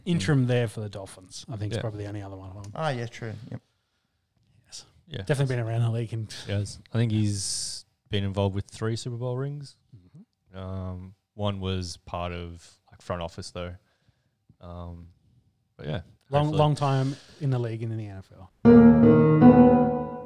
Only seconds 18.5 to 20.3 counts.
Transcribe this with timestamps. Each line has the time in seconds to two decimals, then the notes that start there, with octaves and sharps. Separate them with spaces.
18.65 D#2 A#3
19.03 D#3
19.41 D#2 B3